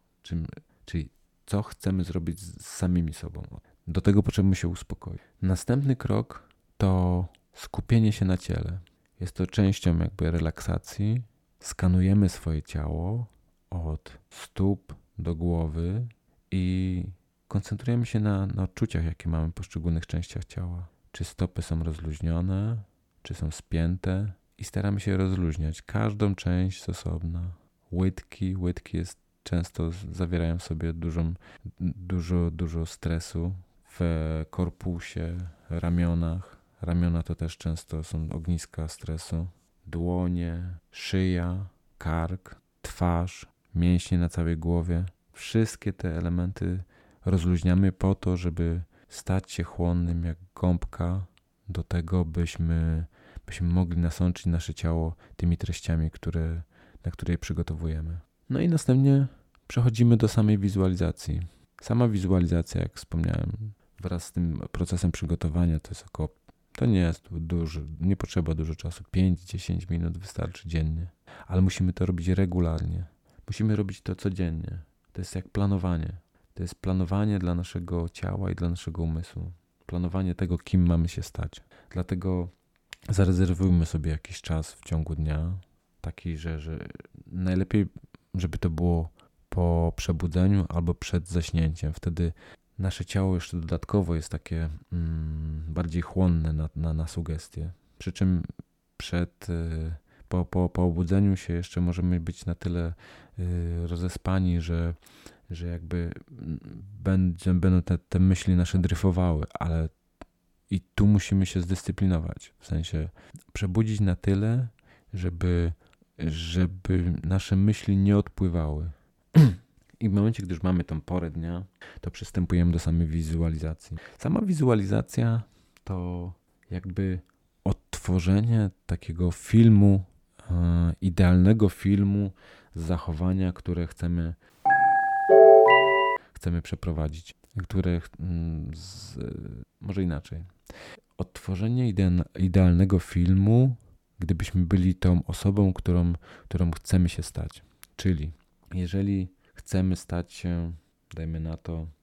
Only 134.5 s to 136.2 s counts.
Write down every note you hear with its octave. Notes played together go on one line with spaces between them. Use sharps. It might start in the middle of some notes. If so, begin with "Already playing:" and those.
G5 G#6
G4 A4 C#5 E5 G5
B5 B6 F7